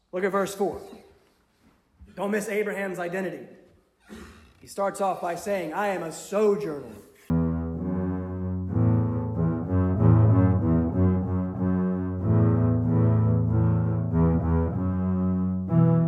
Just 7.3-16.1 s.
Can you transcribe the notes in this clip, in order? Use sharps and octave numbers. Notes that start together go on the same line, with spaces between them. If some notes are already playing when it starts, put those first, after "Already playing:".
Already playing: E2
F#2
E2 A2
E2
F#2
E2 A2
F#2
E2
F#2
F#2
F#2
E2 A2
E2 A2
E2 A2
E2
E2
F#2
B2 E3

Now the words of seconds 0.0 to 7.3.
Look at verse 4. Don't miss Abraham's identity. He starts off by saying, I am a sojourner